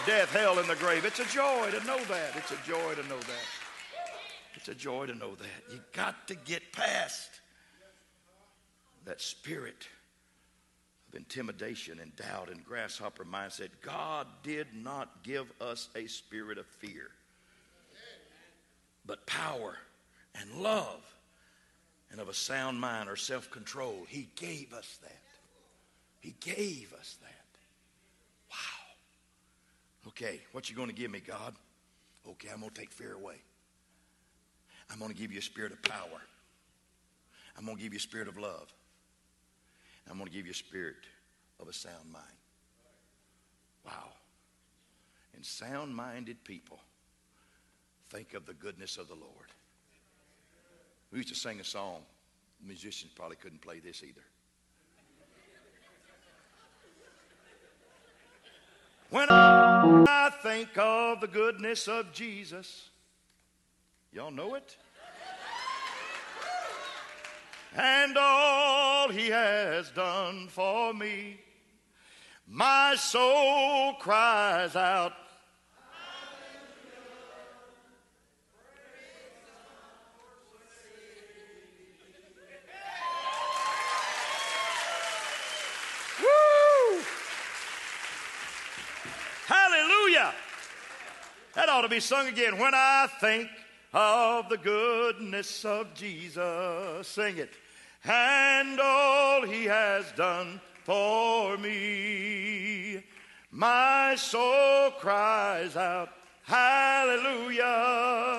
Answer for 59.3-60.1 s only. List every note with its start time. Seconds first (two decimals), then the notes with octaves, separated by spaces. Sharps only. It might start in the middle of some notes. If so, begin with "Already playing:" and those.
Already playing: F#3 A#3
59.83 E3